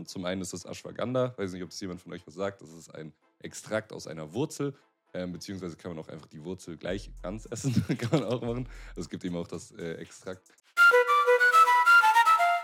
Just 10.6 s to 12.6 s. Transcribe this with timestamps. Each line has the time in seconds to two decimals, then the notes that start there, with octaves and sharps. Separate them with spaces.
10.78 F6
10.93 B4
11.08 D6
11.27 B4
11.40 F#6
11.53 E6
11.66 B5
11.86 F6
12.02 A5
12.14 A#5
12.26 E6
12.39 F5